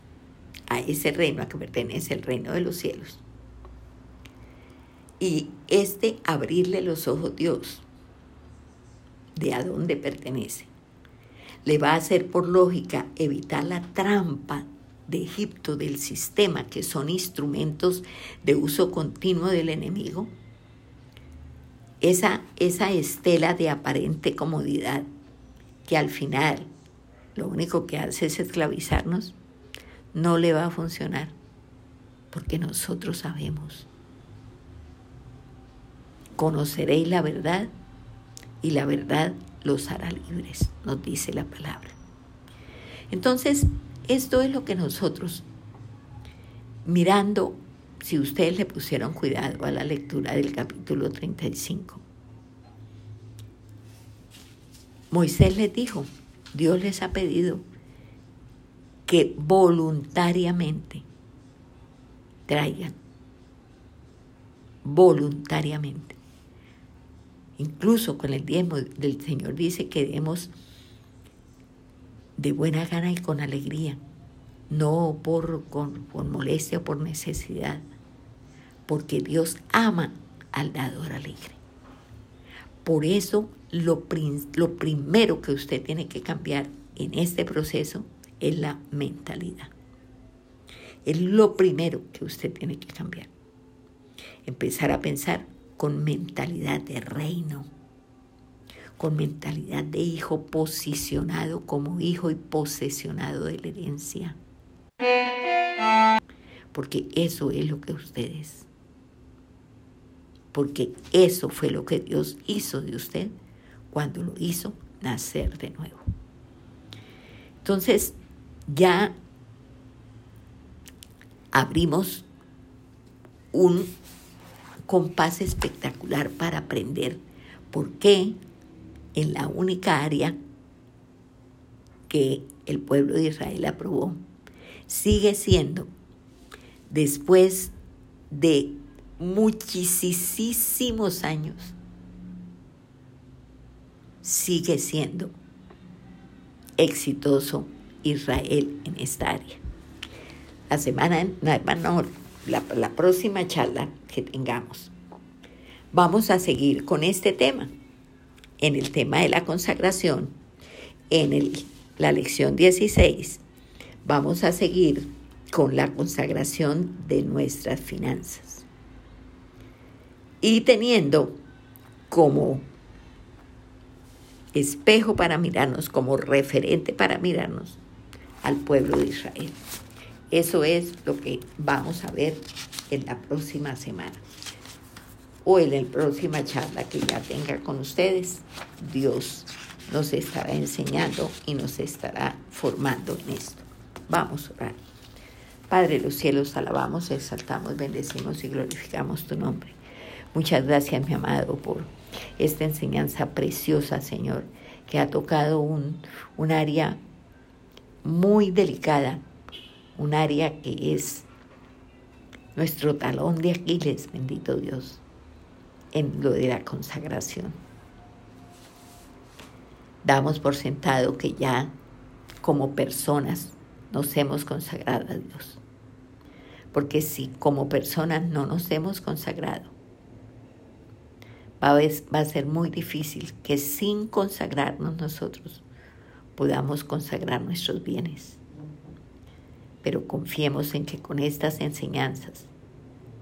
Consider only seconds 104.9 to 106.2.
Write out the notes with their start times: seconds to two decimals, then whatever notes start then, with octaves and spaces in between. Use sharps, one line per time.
105.00 B3
105.43 F4
105.79 A3 E5